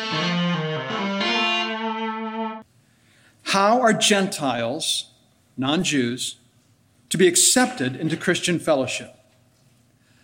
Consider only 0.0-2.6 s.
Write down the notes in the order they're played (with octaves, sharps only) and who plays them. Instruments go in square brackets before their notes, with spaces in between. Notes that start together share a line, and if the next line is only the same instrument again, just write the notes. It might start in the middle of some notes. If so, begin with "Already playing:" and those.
Already playing: [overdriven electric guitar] A3
[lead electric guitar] D#3
F3
D#3
C3
A3
G3
[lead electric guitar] A3 [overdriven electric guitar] F4
[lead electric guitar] A#3
A3